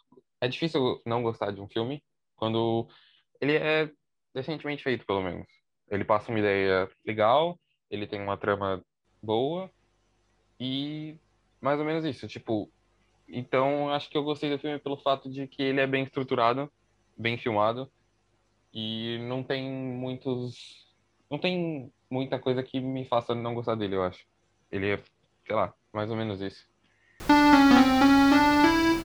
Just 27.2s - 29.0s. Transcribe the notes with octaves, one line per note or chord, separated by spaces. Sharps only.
D4
C#4
B3
C4
C#4
D4
E4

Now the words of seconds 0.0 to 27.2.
É difícil não gostar de um filme quando ele é decentemente feito, pelo menos. Ele passa uma ideia legal, ele tem uma trama boa e mais ou menos isso. Tipo, então acho que eu gostei do filme pelo fato de que ele é bem estruturado, bem filmado e não tem muitos. Não tem muita coisa que me faça não gostar dele, eu acho. Ele é, sei lá, mais ou menos isso.